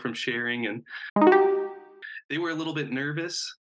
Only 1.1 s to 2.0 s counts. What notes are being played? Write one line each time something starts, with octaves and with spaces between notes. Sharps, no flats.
G#3
D#4
F#4
G4